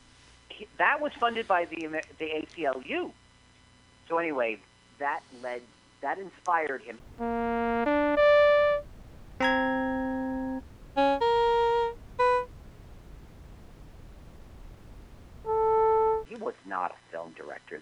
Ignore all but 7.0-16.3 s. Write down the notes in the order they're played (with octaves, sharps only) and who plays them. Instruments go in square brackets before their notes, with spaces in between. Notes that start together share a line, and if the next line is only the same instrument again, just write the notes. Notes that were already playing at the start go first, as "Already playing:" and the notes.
[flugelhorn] A#3
D4
D5
[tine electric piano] C4 A#5 G#6
[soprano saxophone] C#4
A#4
B4
[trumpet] A4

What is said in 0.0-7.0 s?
he, that was funded by the the ACLU. So anyway, that led that inspired him.